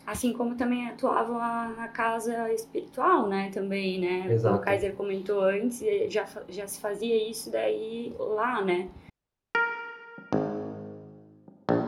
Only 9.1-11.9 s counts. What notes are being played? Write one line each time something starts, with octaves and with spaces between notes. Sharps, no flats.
A#4
G#1
A#1